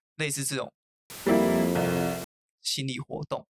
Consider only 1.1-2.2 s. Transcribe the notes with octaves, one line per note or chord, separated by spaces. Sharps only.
F2 G3 A#3 E4
C2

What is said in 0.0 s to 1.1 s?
类似这种